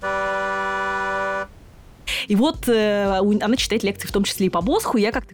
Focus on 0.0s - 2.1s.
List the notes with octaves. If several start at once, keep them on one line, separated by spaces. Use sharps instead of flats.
G3 B4 D5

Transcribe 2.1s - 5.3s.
И вот э, она читает лекции в том числе и по Босху. Я как-то